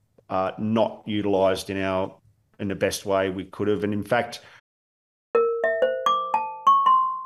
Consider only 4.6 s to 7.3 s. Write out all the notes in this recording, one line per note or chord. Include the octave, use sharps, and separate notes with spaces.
A#4
E5
C5
D6
A5
C#6
C6